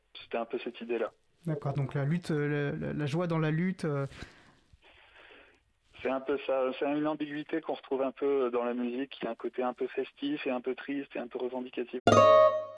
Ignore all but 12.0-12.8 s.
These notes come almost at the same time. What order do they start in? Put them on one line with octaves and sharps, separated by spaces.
F5 D#5 C#5